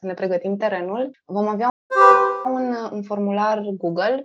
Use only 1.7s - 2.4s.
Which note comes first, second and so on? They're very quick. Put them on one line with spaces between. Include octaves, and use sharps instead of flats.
C5 G4 B4